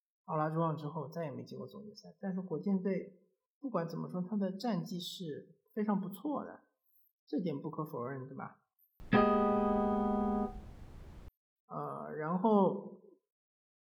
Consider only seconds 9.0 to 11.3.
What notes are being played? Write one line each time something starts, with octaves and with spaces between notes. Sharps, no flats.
G#3 A#3 B3 G4 G#4 D#5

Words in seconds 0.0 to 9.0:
奥拉朱旺之后再也没进过总决赛，但是火箭队不管怎么说，他的战绩是非常不错的，这点不可否认，对吧？